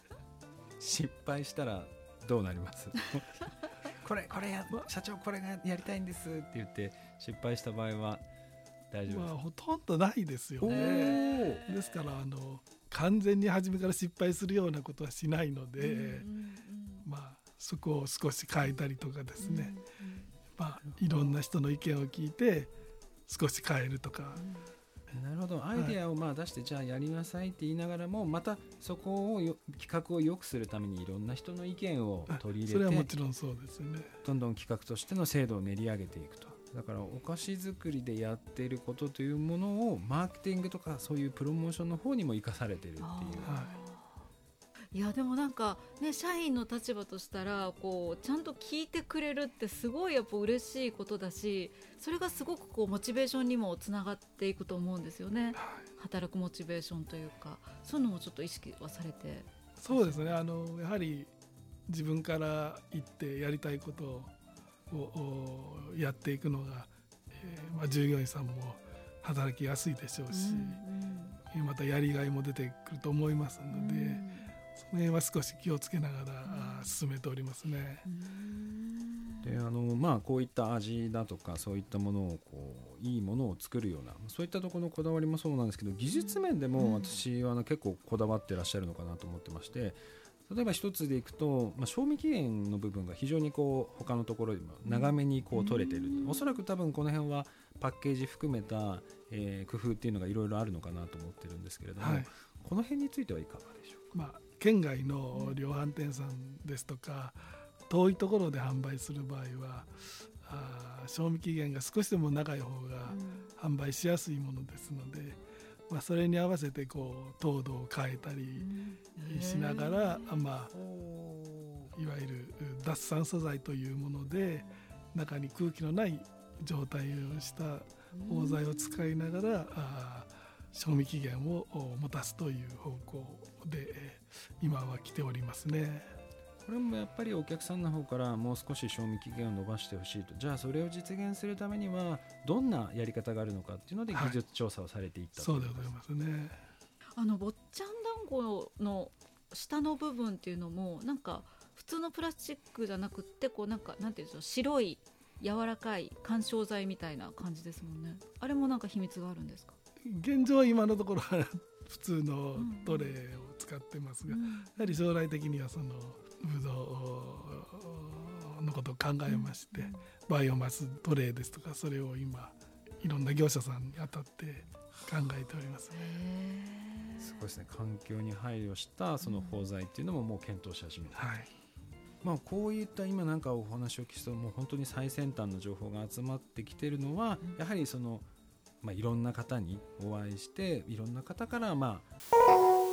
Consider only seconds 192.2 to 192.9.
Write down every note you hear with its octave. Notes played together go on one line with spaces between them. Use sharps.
A#4
B4
F#4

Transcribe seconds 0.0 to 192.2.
失敗したらどうなります？これこれや社長これがやりたいんです。って言って失敗した場合は大丈夫です。か、まあ、ほとんどないですよね。ですからあの完全に初めから失敗するようなことはしないので、うんうんうん、まあそこを少し変えたりとかですね、うんうん、まあいろんな人の意見を聞いて少し変えるとか、うんなるほど。アイデアをまあ出して、じゃあやりなさいって言いながらもまたそこを企画を良くするためにいろんな人の意見を取り入れてそれはもちろんそうですね。どんどん企画としての制度を練り上げていくと。だからお菓子作りでやっていることというものをマーケティングとかそういうプロモーションの方にも生かされているっていう。はいいやでもなんかね社員の立場としたらこうちゃんと聞いてくれるってすごいやっぱ嬉しいことだしそれがすごくこうモチベーションにもつながっていくと思うんですよね、はい、働くモチベーションというかそういうのもちょっと意識はされて。そうですね。あのやはり自分から言ってやりたいことをやっていくのが、えーまあ、従業員さんも働きやすいでしょうし、うんうん、またやりがいも出てくると思いますので。うんその辺は少し気をつけながら進めておりますね。であのまあ、こういった味だとかそういったものをこういいものを作るようなそういったところのこだわりもそうなんですけど技術面でも私はあの結構こだわってらっしゃるのかなと思ってまして例えば一つでいくと、まあ、賞味期限の部分が非常にこう他のところよりも長めにこう取れてる、うん、おそらく多分この辺はパッケージ含めた、えー、工夫っていうのがいろいろあるのかなと思ってるんですけれども、はい、この辺についてはいかがでしょうか？まあ県外の量販店さんですとか遠いところで販売する場合はあ賞味期限が少しでも長い方が販売しやすいものですので、まあ、それに合わせてこう糖度を変えたりしながら、まあ、いわゆる脱酸素剤というもので中に空気のない状態をした包材を使いながらあ賞味期限を持たすという方向で今は来ておりますね。これもやっぱりお客さんの方からもう少し賞味期限を延ばしてほしいと。じゃあそれを実現するためにはどんなやり方があるのかっていうので技術調査をされていった、はい、そうでございますね。あの坊ちゃん団子の下の部分っていうのもなんか普通のプラスチックじゃなくってこうなんかなんていうんでしょう白い柔らかい緩衝材みたいな感じですもんね。あれもなんか秘密があるんですか？現状は今のところは普通のトレーを使ってますが、うん。やはり将来的にはそのブドウのことを考えまして、バイオマストレーですとかそれを今いろんな業者さんに当たって考えております。へー。すごいですね。環境に配慮したその包材っていうのももう検討し始めて、はい、まあ、こういった今なんかお話を聞くともう本当に最先端の情報が集まってきてるのは、やはりその、まあ、いろんな方にお会いしていろんな方からま